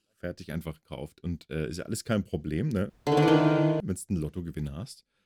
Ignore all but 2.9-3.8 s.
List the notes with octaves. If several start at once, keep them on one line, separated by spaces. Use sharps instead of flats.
D3
D#3
D4
E3
D#3